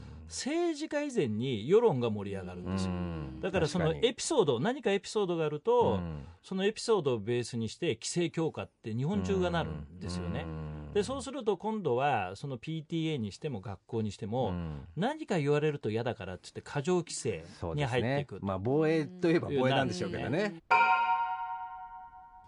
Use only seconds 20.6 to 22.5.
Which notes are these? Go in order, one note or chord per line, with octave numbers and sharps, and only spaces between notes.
F#5 A#5 C6 F6 D7 D#7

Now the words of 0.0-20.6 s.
政治家以前に世論が盛り上がるんですよ、だからそのエピソード何かエピソードがあると、そのエピソードをベースにして規制強化って日本中がなるんですよね、でそうすると今度はその PTA にしても学校にしても、何か言われると嫌だからって言って過剰規制に入っていく、ね、まあ、防衛といえば防衛なんでしょうけどね。